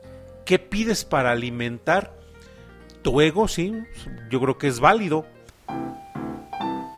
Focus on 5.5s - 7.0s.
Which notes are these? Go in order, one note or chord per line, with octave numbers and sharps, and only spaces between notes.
D2 C3 E3 G5
D2 C3 E3
G5
C2 C3 E3 A5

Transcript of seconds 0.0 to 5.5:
¿Qué pides para alimentar tu ego? Sí, yo creo que es válido,